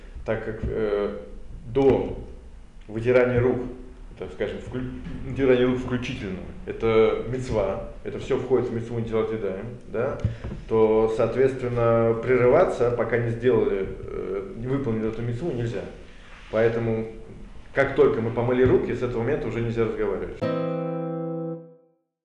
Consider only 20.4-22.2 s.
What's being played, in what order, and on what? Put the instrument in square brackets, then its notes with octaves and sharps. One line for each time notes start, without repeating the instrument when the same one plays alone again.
[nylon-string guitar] E3 C4 D#5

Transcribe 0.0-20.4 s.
так как э, до вытирания рук, так скажем, вклю, вытирание рук включительно, это мецва, это все входит в мецву интеллатидаем, да, то, соответственно, прерываться, пока не сделали, э, не выполнили эту мецву, нельзя. Поэтому как только мы помыли руки, с этого момента уже нельзя разговаривать.